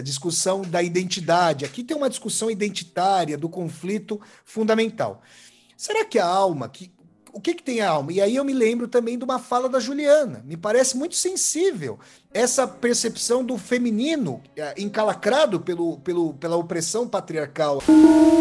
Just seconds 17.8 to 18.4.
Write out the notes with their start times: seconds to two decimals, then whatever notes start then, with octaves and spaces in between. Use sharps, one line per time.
17.88 D#4
18.04 E4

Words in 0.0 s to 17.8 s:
a discussão da identidade. Aqui tem uma discussão identitária do conflito fundamental. Será que a alma, que, o que, que tem a alma? E aí eu me lembro também de uma fala da Juliana. Me parece muito sensível essa percepção do feminino eh, encalacrado pelo, pelo, pela opressão patriarcal